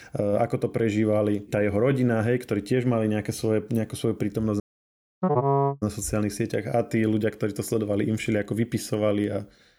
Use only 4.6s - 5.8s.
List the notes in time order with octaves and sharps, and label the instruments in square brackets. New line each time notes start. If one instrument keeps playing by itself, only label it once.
[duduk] F#3
D3
B2
C#3